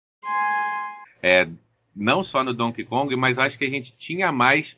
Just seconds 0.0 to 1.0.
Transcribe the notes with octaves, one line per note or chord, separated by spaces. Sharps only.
G#5 C6